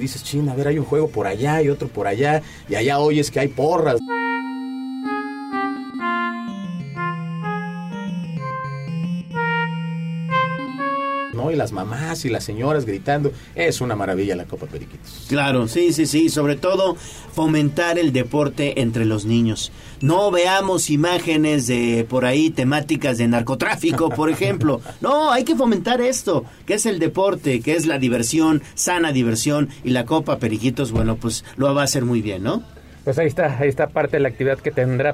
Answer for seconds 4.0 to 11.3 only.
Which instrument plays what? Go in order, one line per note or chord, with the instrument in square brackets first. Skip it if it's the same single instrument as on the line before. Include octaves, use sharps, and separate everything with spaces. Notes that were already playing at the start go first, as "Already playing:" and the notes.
Already playing: [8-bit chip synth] C4
[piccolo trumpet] A#4
[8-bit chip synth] C#4 [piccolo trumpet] G#4
[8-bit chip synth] C4 [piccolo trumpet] G4
[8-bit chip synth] C#4
C4
C4
[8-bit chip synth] A#3 [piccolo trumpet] F4
[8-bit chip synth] G3
F3
C#3
[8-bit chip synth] E3 [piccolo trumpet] F4
[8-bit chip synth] F3 [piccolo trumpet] G#4
[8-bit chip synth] G3 [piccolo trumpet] A#4
[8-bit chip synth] F3
E3
[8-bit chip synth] C#3 [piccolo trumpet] C5
[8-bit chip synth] C#3
E3
F3
F3
[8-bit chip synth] E3 [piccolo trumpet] A#4
[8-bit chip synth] C#3 [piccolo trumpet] C5
[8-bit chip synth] E3
C#4
C4
[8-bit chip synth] C#4 [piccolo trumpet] C#5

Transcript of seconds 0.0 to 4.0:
y dices, china, a ver, hay un juego por allá y otro por allá. Y allá oyes que hay porras,